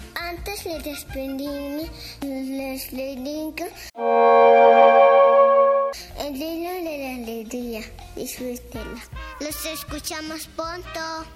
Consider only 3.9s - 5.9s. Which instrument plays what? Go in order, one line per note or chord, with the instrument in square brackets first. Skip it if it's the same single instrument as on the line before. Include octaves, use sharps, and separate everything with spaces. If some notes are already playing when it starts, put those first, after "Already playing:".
[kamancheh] A#3 G5 [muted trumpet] C#5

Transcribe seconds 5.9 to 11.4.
el hilo de la alegría. Disfrútenla. Los escuchamos pronto.